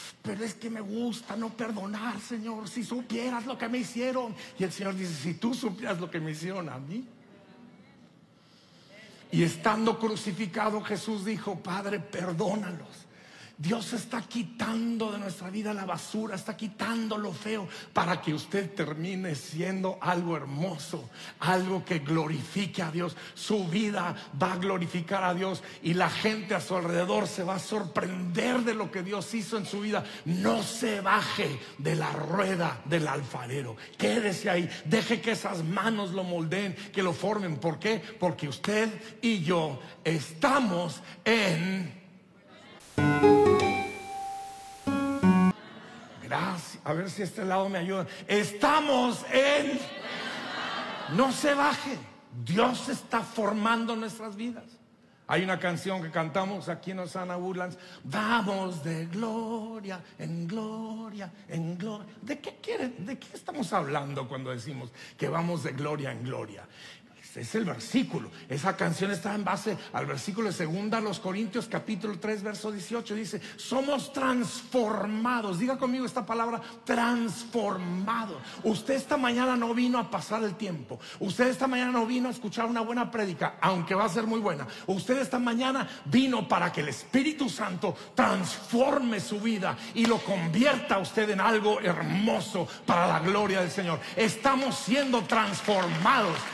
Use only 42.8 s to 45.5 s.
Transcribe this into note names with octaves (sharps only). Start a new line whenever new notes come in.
D3
G#4
F#4
G5
C#4
F#3